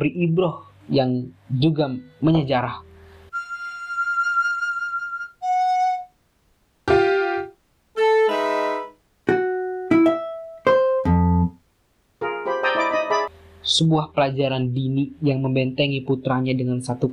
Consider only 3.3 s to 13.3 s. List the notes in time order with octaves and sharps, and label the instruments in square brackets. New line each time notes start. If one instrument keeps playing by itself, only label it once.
[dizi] F6
F#5
[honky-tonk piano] F4 G4
[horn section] A4
G#3 D#4 B4 E5
[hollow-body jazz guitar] F#4
E4
E5
C5
F2
[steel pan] F4 G#4 A#4
F4 G4 C5 B5
C5 D5 G5 A#5 D#6 E6
E4 D5 D#5 D6
D#4 D#5 B5
G#4 D5 E5 B5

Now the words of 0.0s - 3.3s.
memberi ibroh yang juga menyejarah